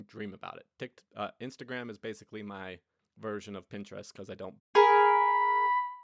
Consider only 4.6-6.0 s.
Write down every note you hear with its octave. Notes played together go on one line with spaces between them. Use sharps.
G#4 A#4 B5